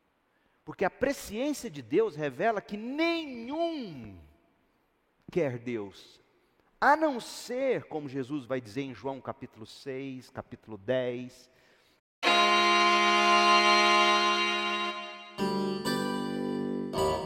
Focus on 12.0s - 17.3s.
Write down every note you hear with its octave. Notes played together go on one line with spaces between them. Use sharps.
G#3 F4
D2 G3
G1 B4 D5 G5
A1 D#2 B5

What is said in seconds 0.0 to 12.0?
Porque a presciência de Deus revela que nenhum quer Deus, a não ser, como Jesus vai dizer em João capítulo 6, capítulo 10,